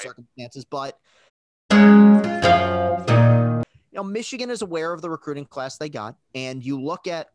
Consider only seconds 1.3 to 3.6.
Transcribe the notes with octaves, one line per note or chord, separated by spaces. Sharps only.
F#3 G#3 C#4
F4
F#2 F3 F5
A#2 D#3 D#5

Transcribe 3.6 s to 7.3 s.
you know, Michigan is aware of the recruiting class they got, and you look at